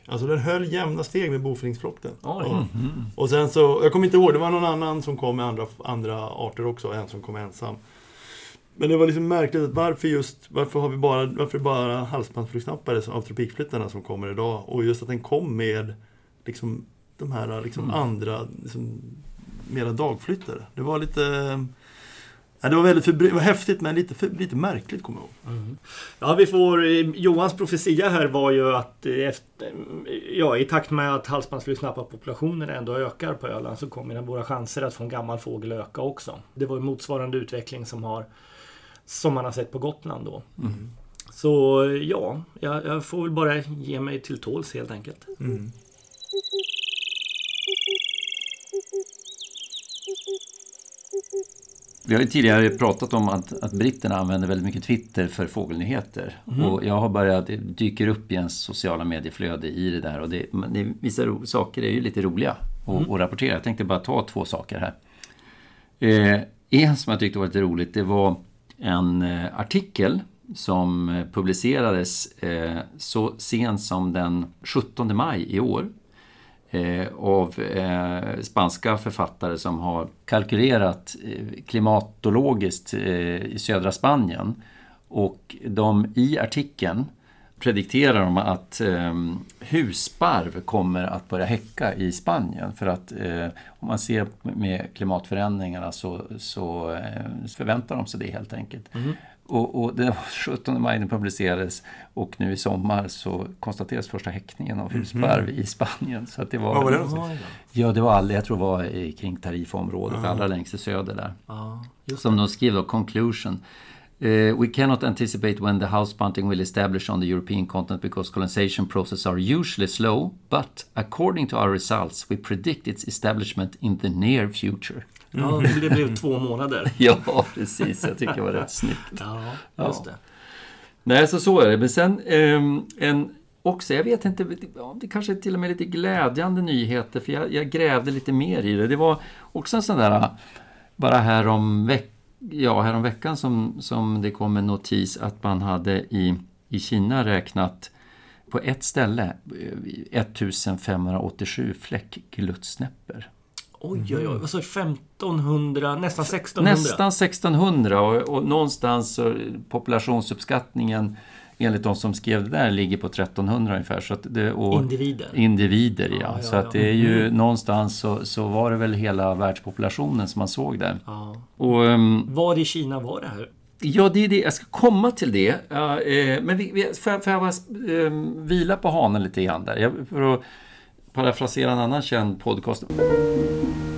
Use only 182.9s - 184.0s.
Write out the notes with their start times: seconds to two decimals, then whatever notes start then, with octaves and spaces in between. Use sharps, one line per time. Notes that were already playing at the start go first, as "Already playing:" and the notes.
Already playing: D#2
182.99 B4
183.09 D3 A#4
183.36 D#2
183.63 D#2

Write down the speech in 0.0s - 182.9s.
Alltså den höll jämna steg med bofingsflocken. Oj. Ja. Och sen så, jag kommer inte ihåg, det var någon annan som kom med andra, andra arter också. En som kom ensam. Men det var liksom märkligt att varför just, varför har vi bara, varför bara halsbandsflugsnappare av tropikflyttarna som kommer idag? Och just att den kom med liksom de här liksom andra, liksom, mera dagflyttare. Det var lite... Ja, det var väldigt förbry- det var häftigt men lite, för, lite märkligt kommer jag ihåg. Ja, vi får... eh, Johans profetia här var ju att eh, efter, ja, i takt med att halsbandsflugsnapparpopulationen ändå ökar på Öland så kommer våra chanser att få en gammal fågel öka också. Det var ju motsvarande utveckling som har som man har sett på Gotland då. Så eh, ja, jag, jag får väl bara ge mig till tåls helt enkelt. Vi har ju tidigare pratat om att, att britterna använder väldigt mycket Twitter för fågelnyheter. Och jag har börjat, det dyker upp i ens sociala medieflöde i det där. Och det, det, vissa ro, saker är ju lite roliga att att rapportera. Jag tänkte bara ta två saker här. Eh, en som jag tyckte var lite roligt, det var en eh, artikel som eh, publicerades eh, så sent som den 17 maj i år Eh, av eh, spanska författare som har kalkylerat eh, klimatologiskt eh, i södra Spanien. Och de i artikeln predikterar de att eh, husparv kommer att börja häcka i Spanien. För att eh, om man ser med klimatförändringarna så, så eh, förväntar de sig det helt enkelt. Mm. Och, och det var 17 maj den publicerades och nu i sommar så konstateras första häckningen av husparv i Spanien. Så att det var, Vad var det någonstans? Ja, det var all, jag tror det var i, kring Tarifa-området, allra längst i söder där. Just Som de skriver, conclusion. Uh, we cannot anticipate when the house bunting will establish on the European continent because colonization processes are usually slow, but according to our results we predict its establishment in the near future. Ja, det blev två månader. Ja, precis. Jag tycker det var rätt snyggt. Ja, just det. Nej, så så är det. Men sen ehm, en också, jag vet inte, ja, det kanske till och med lite glädjande nyheter för jag, jag grävde lite mer i det. Det var också en sån där, bara här om, veck, ja, här om veckan som, som det kom en notis att man hade i, i Kina räknat på ett ställe eh, 1587 fläckgluttsnäpper. Oj, oj, oj. Vad sa du? 1500? Nästan 1600? Nästan 1600 och, och någonstans så populationsuppskattningen enligt de som skrev det där ligger på 1300 ungefär. Så att det, Individer? Individer, ja. Ja, ja, så att det är ju någonstans så, så var det väl hela världspopulationen som man såg där. Ja. Och, ehm, Var i Kina var det här? Ja, det är det. Jag ska komma till det. Ja, eh, men vi, vi, jag- får jag bara eh, vila på hanen lite grann där? Jag, för att parafrasera en annan känd podcast.